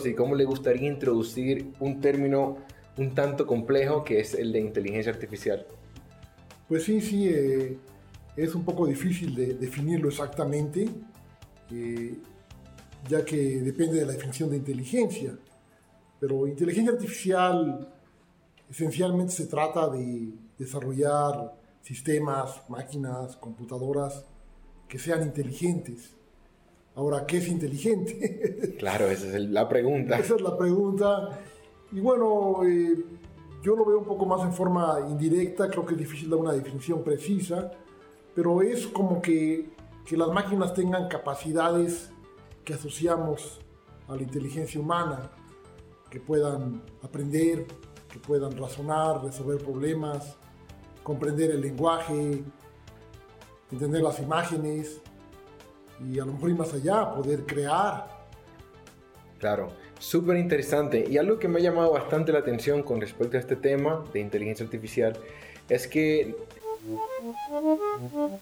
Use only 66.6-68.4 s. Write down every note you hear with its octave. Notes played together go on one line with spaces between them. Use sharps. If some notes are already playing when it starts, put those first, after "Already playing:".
A4
A2
A4
C5
A#3
G#5
D4
D#4
G#4
B2
D4
G3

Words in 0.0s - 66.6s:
y cómo le gustaría introducir un término un tanto complejo que es el de inteligencia artificial. Pues sí, sí, eh, es un poco difícil de definirlo exactamente, eh, ya que depende de la definición de inteligencia. Pero inteligencia artificial esencialmente se trata de desarrollar sistemas, máquinas, computadoras que sean inteligentes Ahora, ¿qué es inteligente? Claro, esa es la pregunta. Esa es la pregunta. Y bueno, eh, yo lo veo un poco más en forma indirecta, creo que es difícil dar una definición precisa, pero es como que, que las máquinas tengan capacidades que asociamos a la inteligencia humana, que puedan aprender, que puedan razonar, resolver problemas, comprender el lenguaje, entender las imágenes, y a lo mejor ir más allá, poder crear. Claro, súper interesante. Y algo que me ha llamado bastante la atención con respecto a este tema de inteligencia artificial es que